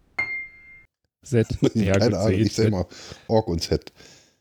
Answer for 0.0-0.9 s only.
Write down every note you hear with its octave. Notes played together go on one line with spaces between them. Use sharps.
C7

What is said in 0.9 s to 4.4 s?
Z. Ja, Keine Ahnung, ich sag mal Org und Z.